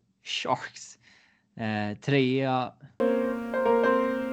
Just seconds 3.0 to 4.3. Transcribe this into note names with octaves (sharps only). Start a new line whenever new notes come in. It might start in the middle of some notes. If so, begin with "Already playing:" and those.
Already playing: A#3 C4 C#4 A#4 C5 C#5
C5
A#3 A#4
C4 C5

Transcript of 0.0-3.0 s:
Sharks. Eh, trea,